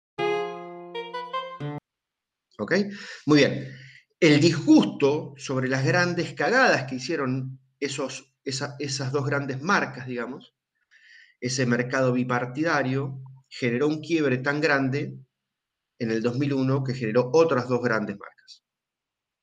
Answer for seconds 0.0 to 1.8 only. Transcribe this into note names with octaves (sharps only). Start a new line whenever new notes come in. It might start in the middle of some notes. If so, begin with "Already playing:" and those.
F3 G#4
A#4
B4
C5
D3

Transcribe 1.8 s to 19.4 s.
¿Ok? Muy bien. El disgusto sobre las grandes cagadas que hicieron esos, esas dos grandes marcas, digamos, ese mercado bipartidario, generó un quiebre tan grande en el 2001 que generó otras dos grandes marcas.